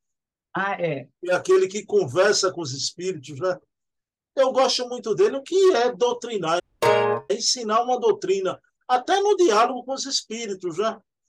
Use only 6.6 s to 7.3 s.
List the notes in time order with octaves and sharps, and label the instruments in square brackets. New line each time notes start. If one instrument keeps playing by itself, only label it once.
[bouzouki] A#2 G#3 A#4